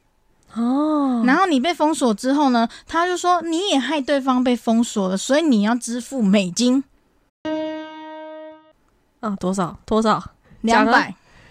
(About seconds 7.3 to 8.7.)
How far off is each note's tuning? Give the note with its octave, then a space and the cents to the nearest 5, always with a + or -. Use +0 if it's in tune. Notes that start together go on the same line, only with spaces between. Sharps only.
D#4 +5